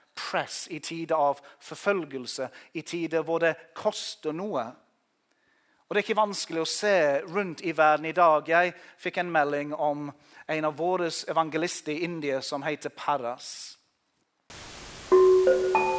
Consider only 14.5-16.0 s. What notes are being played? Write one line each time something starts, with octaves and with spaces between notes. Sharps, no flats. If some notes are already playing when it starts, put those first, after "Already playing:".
F#4
C5
A5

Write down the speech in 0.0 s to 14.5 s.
press, i tider av forfølgelse, i tider hvor det koster noe. Og Det er ikke vanskelig å se rundt i verden i dag. Jeg fikk en melding om en av våre evangelister i India som heter Paras.